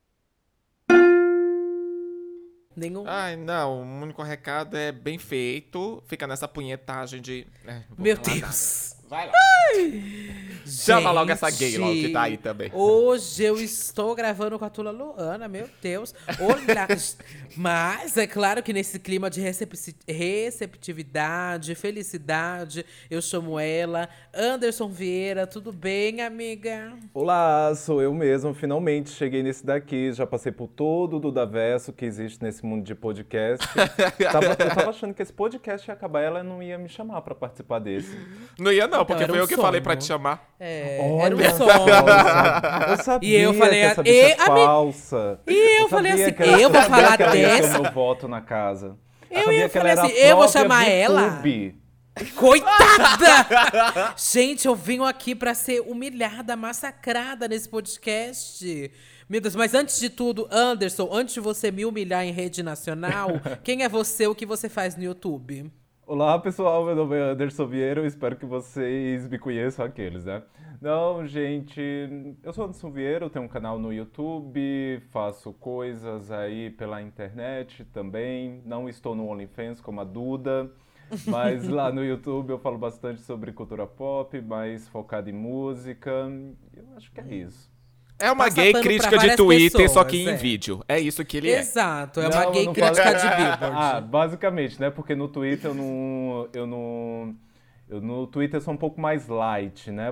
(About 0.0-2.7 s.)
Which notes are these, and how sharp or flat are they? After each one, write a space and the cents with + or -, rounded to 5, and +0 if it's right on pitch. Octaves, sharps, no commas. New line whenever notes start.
F4 +5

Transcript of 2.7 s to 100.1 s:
Nenhum? Ai, não. O único recado é bem feito. Fica nessa punhetagem de. É, Meu Deus! Vai lá. Chama Gente, logo essa gay logo que tá aí também. Hoje eu estou gravando com a Tula Luana, meu Deus. Olá. Mas é claro que nesse clima de receptividade, felicidade, eu chamo ela, Anderson Vieira. Tudo bem, amiga? Olá, sou eu mesmo. Finalmente cheguei nesse daqui. Já passei por todo o Dudaverso que existe nesse mundo de podcast. tava, eu tava achando que esse podcast ia acabar ela não ia me chamar para participar desse. Não ia, não não, porque então, foi um eu que falei pra te chamar. É, Olha, era um sonho. Eu sabia e eu falei, que essa bicha é falsa. E eu, eu falei assim, eu vou falar que ela dessa. Meu voto na casa. Eu, eu ia falar assim, eu vou chamar ela. Coitada! Gente, eu vim aqui para ser humilhada, massacrada nesse podcast. Meu Deus, mas antes de tudo, Anderson, antes de você me humilhar em rede nacional, quem é você, o que você faz no YouTube? Olá pessoal, meu nome é Anderson Vieira, espero que vocês me conheçam aqueles, né? Não, gente, eu sou Anderson Vieira, eu tenho um canal no YouTube, faço coisas aí pela internet também, não estou no OnlyFans como a Duda, mas lá no YouTube eu falo bastante sobre cultura pop, mais focado em música, eu acho que é isso. É uma gay crítica de Twitter, pessoas, só que é. em vídeo. É isso que ele é. Exato, é não, uma gay crítica falo... de Billboard. ah, basicamente, né? Porque no Twitter eu não. Eu não. Eu no Twitter sou um pouco mais light, né?